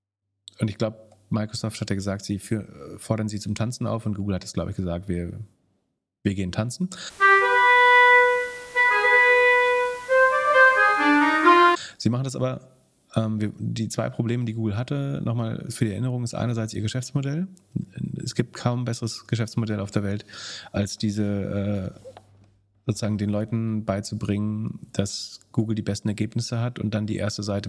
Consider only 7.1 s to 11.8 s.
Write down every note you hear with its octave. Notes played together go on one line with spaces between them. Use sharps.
G4
B4
B4
G#4
B4
C5
D5
D5
C5
G#4
D4
D#4
F4